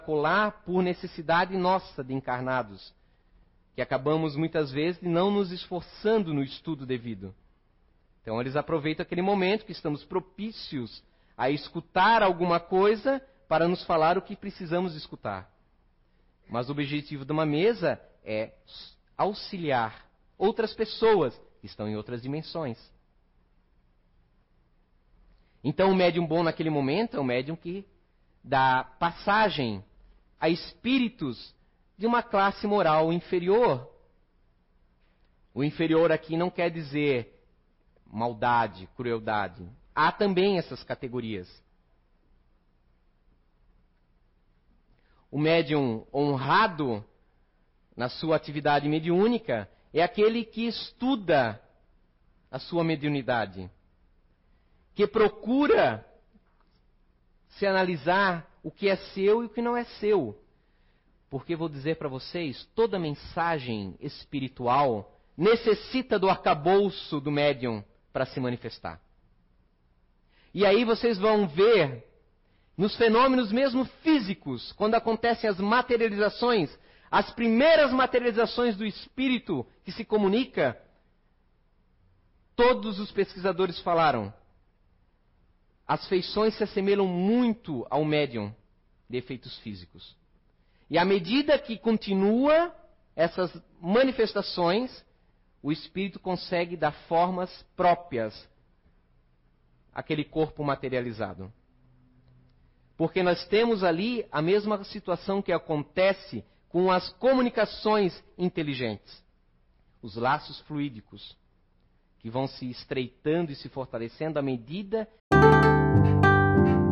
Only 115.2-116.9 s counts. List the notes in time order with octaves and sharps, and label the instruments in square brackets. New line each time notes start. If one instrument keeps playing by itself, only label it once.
[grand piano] D2 D3 G3 C4 E4 [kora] G4
[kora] A4
G4
A4
[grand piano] G1 G2 D3
[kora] G4
[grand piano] F2 D3 G3 D4 F4